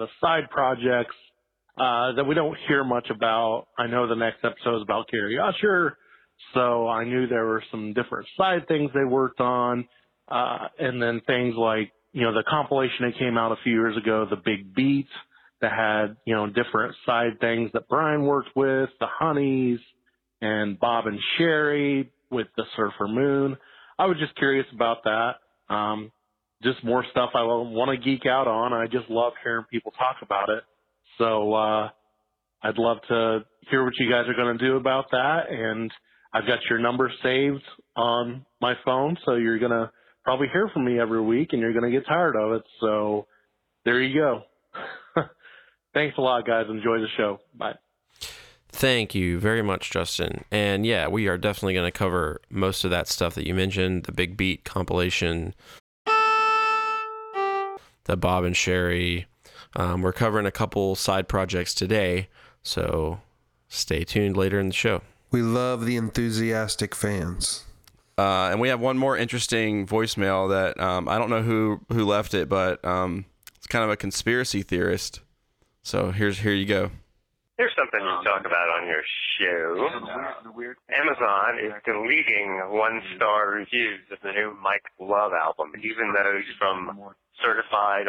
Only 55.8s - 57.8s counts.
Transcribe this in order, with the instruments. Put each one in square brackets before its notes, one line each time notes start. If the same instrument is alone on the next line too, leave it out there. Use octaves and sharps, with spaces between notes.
[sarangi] A4
G4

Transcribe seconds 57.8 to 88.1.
the Bob and Sheri. Um, we're covering a couple side projects today, so stay tuned later in the show. We love the enthusiastic fans. Uh, and we have one more interesting voicemail that um, I don't know who who left it, but um, it's kind of a conspiracy theorist. So here's here you go. Here's something to talk about on your show. Amazon is deleting one-star reviews of the new Mike Love album, even those from certified,